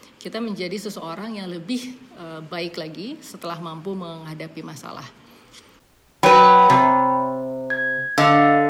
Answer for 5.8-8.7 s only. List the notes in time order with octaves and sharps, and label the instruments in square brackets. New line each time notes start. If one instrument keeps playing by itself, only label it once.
[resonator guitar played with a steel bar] F#3 B4 [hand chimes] C#5 G5 B5
[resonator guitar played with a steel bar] C3
[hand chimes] G#6
[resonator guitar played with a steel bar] D3 [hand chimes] D#5 F5 E6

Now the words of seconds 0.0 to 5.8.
kita menjadi seseorang yang lebih uh, baik lagi setelah mampu menghadapi masalah.